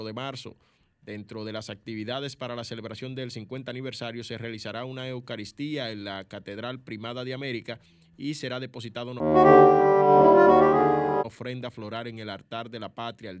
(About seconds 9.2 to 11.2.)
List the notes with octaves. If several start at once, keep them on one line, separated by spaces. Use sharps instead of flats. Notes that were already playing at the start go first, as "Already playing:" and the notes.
Already playing: D#2
F#4
D3 G4
G3
D#2
E4
F4
D#2
F#4
G4
D3 G#4
G3